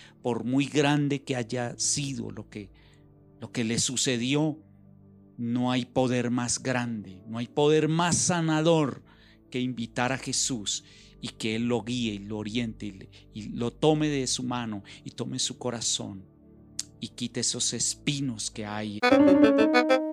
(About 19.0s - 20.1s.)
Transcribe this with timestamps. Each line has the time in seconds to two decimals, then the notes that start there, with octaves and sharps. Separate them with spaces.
19.03 B3
19.11 C4 C#4
19.19 D4
19.27 F#3 C#4
19.35 D4
19.42 A3 C#4
19.58 A3 D#4
19.74 B3
19.89 C4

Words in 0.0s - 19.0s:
Por muy grande que haya sido lo que, lo que le sucedió, no hay poder más grande, no hay poder más sanador que invitar a Jesús y que Él lo guíe y lo oriente y, lo tome de su mano y tome su corazón y quite esos espinos que hay